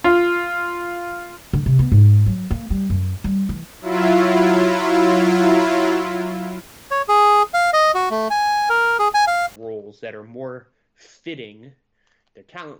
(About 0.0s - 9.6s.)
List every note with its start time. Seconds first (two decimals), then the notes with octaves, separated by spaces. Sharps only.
0.04 F4
1.53 D3
1.66 C3
1.79 B3
1.92 G#2
2.26 F#3
2.51 A#3
2.70 G3
2.90 F#2
3.24 G3
3.49 E3
3.81 F#3 E4 F4
6.91 C#5
7.09 G#4
7.54 F5
7.73 D#5
7.95 F#4
8.10 A3
8.30 G#5
8.69 A#4
8.99 G#4
9.14 G#5
9.27 F5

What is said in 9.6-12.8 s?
roles that are more fitting their talent